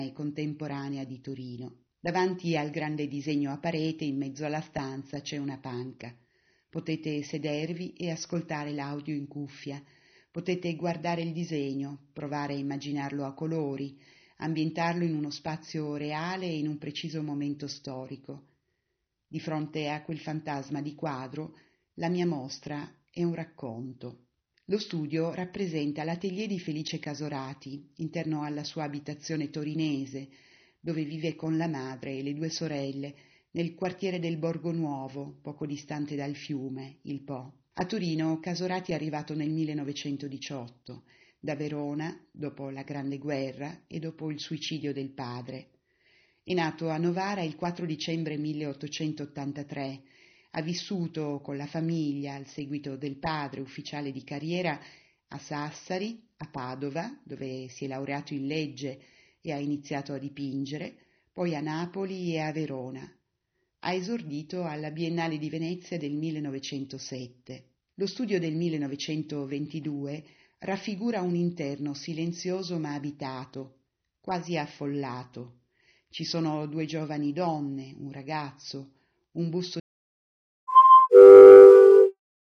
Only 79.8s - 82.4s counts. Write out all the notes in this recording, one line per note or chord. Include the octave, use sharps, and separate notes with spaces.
C6
G4 A4 B4